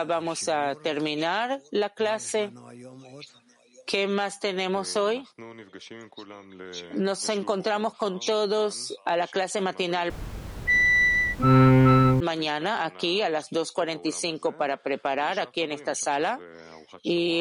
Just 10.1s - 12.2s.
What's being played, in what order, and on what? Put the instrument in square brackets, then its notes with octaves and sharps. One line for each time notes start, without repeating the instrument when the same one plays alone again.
[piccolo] B6
[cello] C3 [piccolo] E6
[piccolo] E6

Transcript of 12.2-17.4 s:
mañana, aquí a las 2.45 para preparar, aquí en esta sala. Y